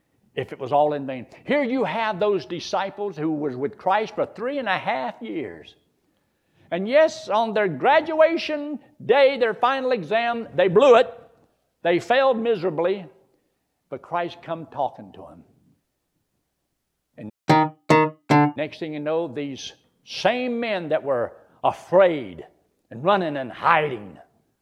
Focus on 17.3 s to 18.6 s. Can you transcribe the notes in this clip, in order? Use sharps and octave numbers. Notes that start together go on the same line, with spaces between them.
D#3
D#3
D3